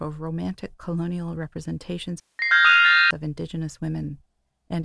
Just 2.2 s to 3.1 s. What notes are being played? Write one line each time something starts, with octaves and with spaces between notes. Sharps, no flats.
A#6 C7
F6 G6 G#6 A#6 C7
D#6 F#6 D#7 F7
A6 A#6 F7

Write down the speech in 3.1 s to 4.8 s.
of Indigenous women and